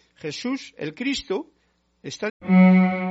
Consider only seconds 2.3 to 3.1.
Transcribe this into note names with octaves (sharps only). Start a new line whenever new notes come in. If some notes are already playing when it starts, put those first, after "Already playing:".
F#3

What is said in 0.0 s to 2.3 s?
Jesús, el Cristo, está